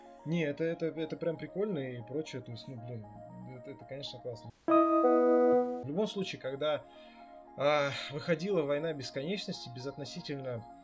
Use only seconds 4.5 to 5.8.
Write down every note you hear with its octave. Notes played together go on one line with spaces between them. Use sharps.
E4 D#5 D#6
B3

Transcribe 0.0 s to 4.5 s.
Не, это, это, это прям прикольно и прочее. То есть, ну, блин, это, это конечно, классно.